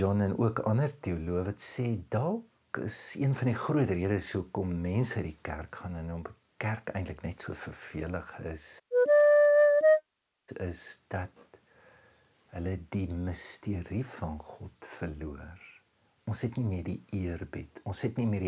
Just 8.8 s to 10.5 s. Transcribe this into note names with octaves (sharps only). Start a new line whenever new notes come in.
B4
D5
D#5